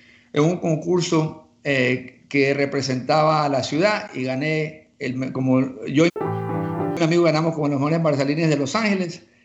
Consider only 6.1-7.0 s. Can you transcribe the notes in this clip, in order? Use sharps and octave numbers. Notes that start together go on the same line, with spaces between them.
A4
A2 E3 G4
G2 E3
F4
D3 F3 G4